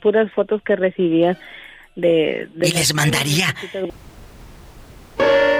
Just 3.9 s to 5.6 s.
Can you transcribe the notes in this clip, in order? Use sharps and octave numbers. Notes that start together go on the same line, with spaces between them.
D4 A#4 C#5